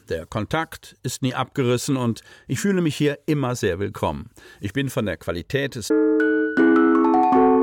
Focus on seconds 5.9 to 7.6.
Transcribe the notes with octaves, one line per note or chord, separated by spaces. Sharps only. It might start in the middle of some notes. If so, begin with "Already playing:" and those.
Already playing: D#4 A4
F#6
C4 E4 G#4 F#6
E6
C#6
A5
F#5
A5
C4 F#4 A4 C#6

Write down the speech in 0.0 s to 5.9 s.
Der Kontakt ist nie abgerissen und ich fühle mich hier immer sehr willkommen. Ich bin von der Qualität des